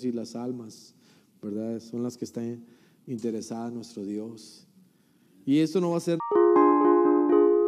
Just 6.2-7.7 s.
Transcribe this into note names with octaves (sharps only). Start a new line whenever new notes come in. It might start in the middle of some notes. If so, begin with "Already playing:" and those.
Already playing: A#5 D6
F4 G#4
D4 G#5 C6
F4 G#4
D4
F4 G#4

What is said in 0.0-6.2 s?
si las almas, ¿verdad? Son las que están interesadas en nuestro Dios. Y esto no va a ser